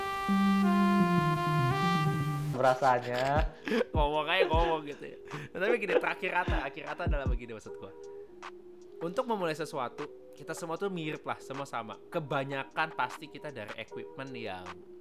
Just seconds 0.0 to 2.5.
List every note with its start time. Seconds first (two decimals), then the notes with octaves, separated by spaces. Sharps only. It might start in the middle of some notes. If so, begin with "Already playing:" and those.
Already playing: G4
0.28 G3
0.64 F4
1.00 F3
1.18 D#3
1.36 F4
1.47 D#3
1.59 C3
1.71 D3 G4
1.83 F3
1.95 D#3
2.07 D3 G4
2.14 D#3
2.20 D3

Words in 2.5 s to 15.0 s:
berasanya ngomong aja ngomong gitu ya. Nah, tapi gini, terakhir kata, akhir kata adalah begini maksud gua. Untuk memulai sesuatu, kita semua tuh mirip lah, semua sama. Kebanyakan pasti kita dari equipment yang